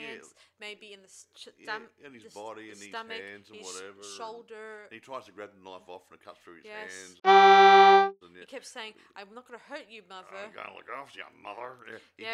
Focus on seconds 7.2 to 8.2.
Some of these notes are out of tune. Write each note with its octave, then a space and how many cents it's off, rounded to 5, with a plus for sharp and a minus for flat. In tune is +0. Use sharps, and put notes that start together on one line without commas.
G3 -30 G4 +0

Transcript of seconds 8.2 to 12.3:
And he yeah, kept saying, "I'm not going to hurt you, mother." I'm gonna look after you, mother. Yeah, he's Yeah.